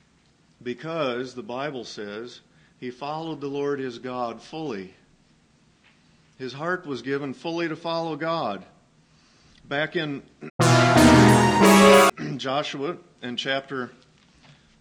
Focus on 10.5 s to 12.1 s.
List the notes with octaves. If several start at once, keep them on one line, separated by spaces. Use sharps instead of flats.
B2 E3 F4
E2 C3 A#3 B3 D#4
B2 G#3
A#5
G3 E4 G#4 C#5
F5 F#5 D#6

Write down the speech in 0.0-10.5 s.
because the Bible says he followed the Lord his God fully. His heart was given fully to follow God. Back in